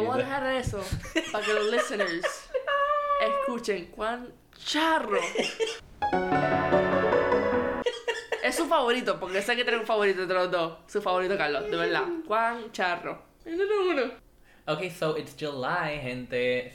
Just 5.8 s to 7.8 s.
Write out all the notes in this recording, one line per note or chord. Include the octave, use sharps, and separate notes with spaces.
G#5
F#3 F#5
D3 F#5
E5
F#2
F#3 D5
F#2 C#5
A4
F#2 B4
G#3 B4
C#5
E2 B4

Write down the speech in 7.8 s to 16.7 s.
es su favorito, porque sé que tiene un favorito entre los dos. Su favorito, Carlos, de verdad. Cuán charro. Enero uno. Ok, so it's July, gente.